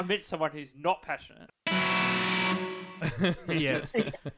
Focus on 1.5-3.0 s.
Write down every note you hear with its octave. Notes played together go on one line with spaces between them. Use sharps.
F#3 E4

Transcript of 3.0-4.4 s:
Who Yes. just-